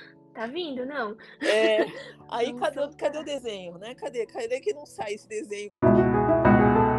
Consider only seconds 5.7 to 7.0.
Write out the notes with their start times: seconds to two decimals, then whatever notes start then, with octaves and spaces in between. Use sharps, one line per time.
5.82 C#2 B2 E4
5.98 F#4
6.14 G#4
6.28 E4
6.45 C#2 B2 F#4
6.59 G#4
6.75 A4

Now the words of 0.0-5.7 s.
tá vindo, não? É, aí cadê, cadê o desenho, né? Cadê? Cadê que não sai esse desenho?